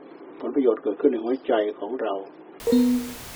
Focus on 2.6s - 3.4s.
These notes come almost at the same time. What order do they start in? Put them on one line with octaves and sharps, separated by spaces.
A#4 B4 B3